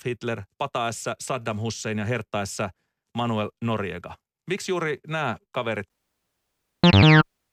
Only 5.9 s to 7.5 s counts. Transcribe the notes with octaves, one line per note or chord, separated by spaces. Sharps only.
F3
G2
D#3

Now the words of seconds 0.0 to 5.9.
Hitler, pata S Saddam Hussein ja hertta S Manuel Noriega. Miksi juuri nämä kaverit